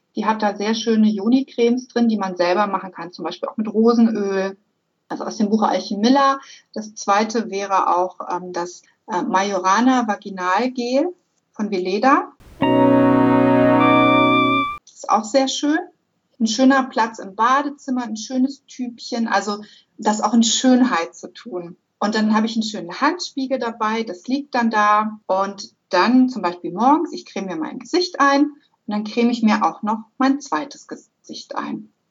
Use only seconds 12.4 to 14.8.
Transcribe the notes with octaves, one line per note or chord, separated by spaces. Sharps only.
B2 F#3 C#4 D#4 A#5
D6